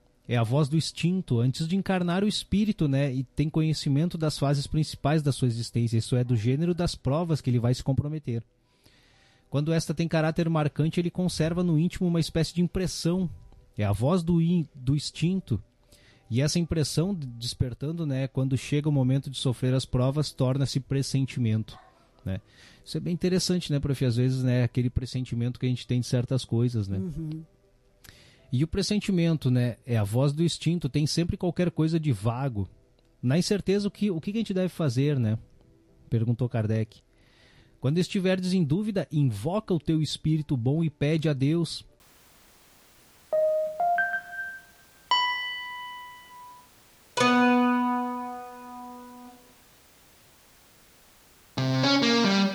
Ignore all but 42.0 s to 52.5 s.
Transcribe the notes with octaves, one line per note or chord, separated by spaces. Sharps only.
D#5
F5
G6
G6
B5
B3 B4
C3
C#4
A#3
G3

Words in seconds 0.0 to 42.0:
é a voz do instinto antes de encarnar o espírito, né? E tem conhecimento das fases principais da sua existência, isso é, do gênero das provas que ele vai se comprometer. Quando esta tem caráter marcante, ele conserva no íntimo uma espécie de impressão. É a voz do, in, do instinto. E essa impressão, despertando, né, quando chega o momento de sofrer as provas, torna-se pressentimento. Né? Isso é bem interessante, né, prof? Às vezes, né, aquele pressentimento que a gente tem de certas coisas, né? Uhum. E o pressentimento, né? É a voz do instinto, tem sempre qualquer coisa de vago. Na incerteza, o que, o que a gente deve fazer, né? Perguntou Kardec. Quando estiveres em dúvida, invoca o teu espírito bom e pede a Deus,